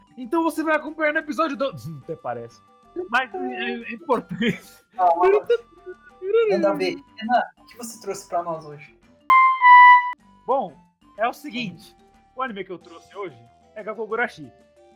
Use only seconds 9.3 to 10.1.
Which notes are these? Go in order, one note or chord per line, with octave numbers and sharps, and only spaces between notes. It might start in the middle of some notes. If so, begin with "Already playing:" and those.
Already playing: C6
B5